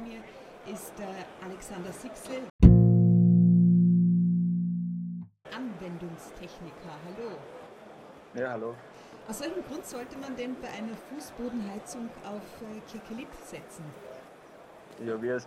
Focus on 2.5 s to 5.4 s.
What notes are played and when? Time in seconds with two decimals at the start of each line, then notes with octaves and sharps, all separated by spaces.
2.63 A#2 F3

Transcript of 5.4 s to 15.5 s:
Anwendungstechniker. Hallo. Ja, hallo. Aus welchem Grund sollte man denn bei einer Fußbodenheizung auf äh, Kekelit setzen? Ja, wir als